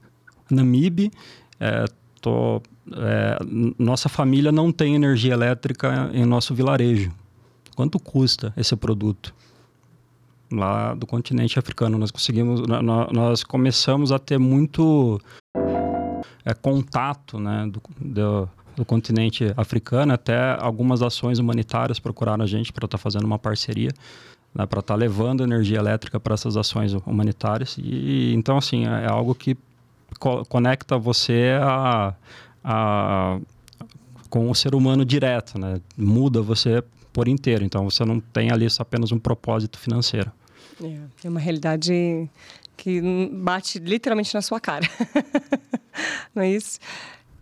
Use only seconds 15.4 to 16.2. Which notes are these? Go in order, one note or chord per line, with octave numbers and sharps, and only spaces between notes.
F2 D3 G3 B3 E5
F5
F5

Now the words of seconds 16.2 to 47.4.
é, contato, né, do, do, do, continente africano. Até algumas ações humanitárias procuraram a gente para estar tá fazendo uma parceria, né, para estar tá levando energia elétrica para essas ações humanitárias. E então assim é, é algo que co conecta você a, a com o ser humano direto, né? Muda você por inteiro. Então você não tem ali apenas um propósito financeiro. É, é uma realidade que bate literalmente na sua cara. Não é isso?